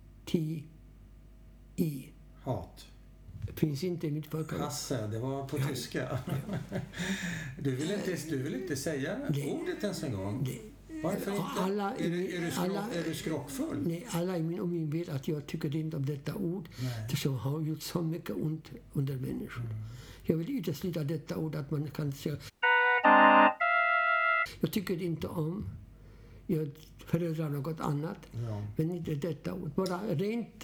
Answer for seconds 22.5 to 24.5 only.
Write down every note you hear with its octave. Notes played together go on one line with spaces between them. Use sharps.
B4 F#5 A#5
G#3 C4 D4 D#5 A5 A#5
E5 F5